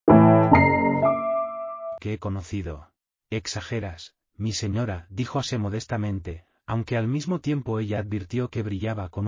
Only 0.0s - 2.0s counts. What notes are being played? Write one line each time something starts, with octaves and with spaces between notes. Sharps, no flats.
A2 E3
F#1 A#5 C7
E5 D6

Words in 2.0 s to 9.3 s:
que he conocido. Exageras, mi señora, dijo así modestamente, aunque al mismo tiempo ella advirtió que brillaba con